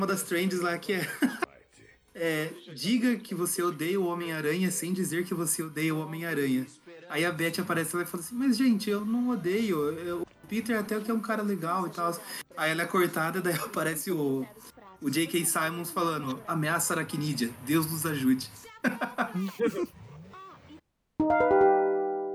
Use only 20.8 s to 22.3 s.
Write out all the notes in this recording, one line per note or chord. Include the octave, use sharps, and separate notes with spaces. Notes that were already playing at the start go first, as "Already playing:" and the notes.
D#4
F5
B4
G4
G4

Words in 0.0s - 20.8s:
uma das trends lá que é. é diga que você odeia o Homem-Aranha sem dizer que você odeia o Homem-Aranha. Aí a Beth aparece lá e fala assim: Mas, gente, eu não odeio. eu- Peter até que é um cara legal e tal. Aí ela é cortada, daí aparece o. O J.K. Simons falando: Ameaça aracnídea, Deus nos ajude. E